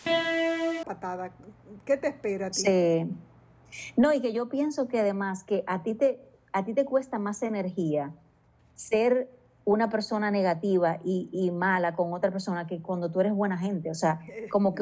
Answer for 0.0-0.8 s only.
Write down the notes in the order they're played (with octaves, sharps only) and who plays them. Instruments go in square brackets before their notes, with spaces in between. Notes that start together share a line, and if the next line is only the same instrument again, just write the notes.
[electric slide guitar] E4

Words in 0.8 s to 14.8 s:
patada, ¿qué te espera a ti? Sí. No, y que yo pienso que además que a ti te, a ti te cuesta más energía ser una persona negativa y, mala con otra persona que cuando tú eres buena gente. O sea, como que